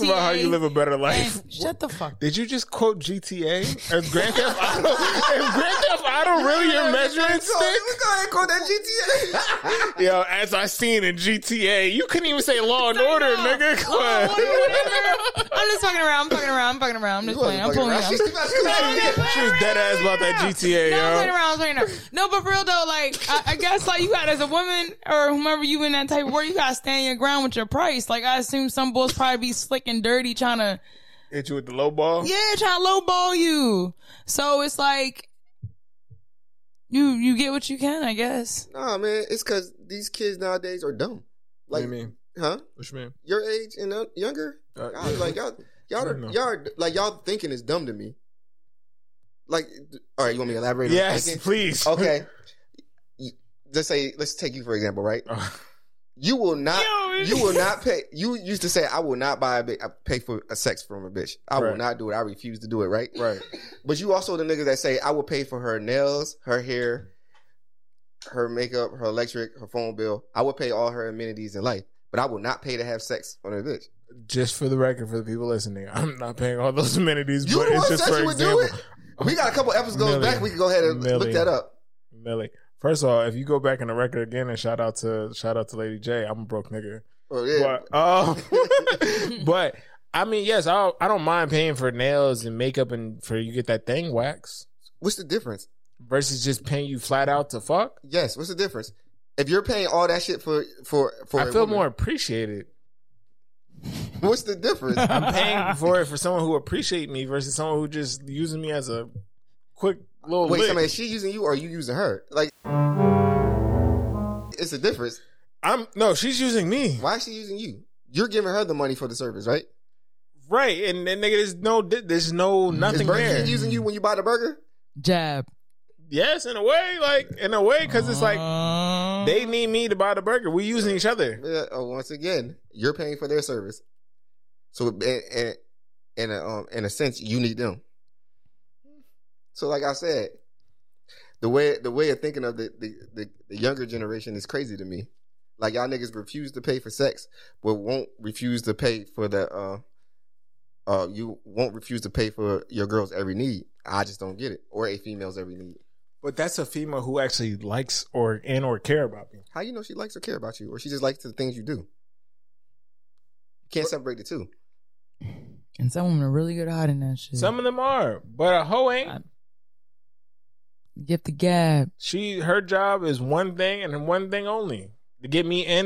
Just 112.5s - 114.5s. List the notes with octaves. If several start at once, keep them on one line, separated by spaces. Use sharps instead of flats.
D3
G2 C#3 G3
C2 A2
E2
G#3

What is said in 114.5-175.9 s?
it's a difference. I'm no, she's using me. Why is she using you? You're giving her the money for the service, right? Right, and then nigga, there's no, there's no Is nothing Burger there. King using you when you buy the burger? Jab. Yes, in a way, like in a way, because it's like Uh, they need me to buy the burger. We using each other. Yeah, oh, once again, you're paying for their service. So, in, in, in a um, in a sense, you need them. So, like I said, the way the way of thinking of the the, the, the younger generation is crazy to me. Like y'all niggas refuse to pay for sex, but won't refuse to pay for the uh uh you won't refuse to pay for your girl's every need. I just don't get it, or a female's every need. But that's a female who actually likes or and or care about me. How you know she likes or care about you, or she just likes the things you do? You can't separate the two. and some women are really good at hiding that shit. Some of them are, but a hoe ain't. Get the gab. She her job is one thing and one thing only to get me in